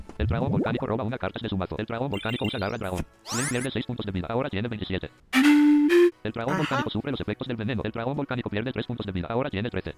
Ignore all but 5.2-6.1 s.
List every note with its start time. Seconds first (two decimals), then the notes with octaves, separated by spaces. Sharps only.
5.34 C4
5.43 D4
5.89 F4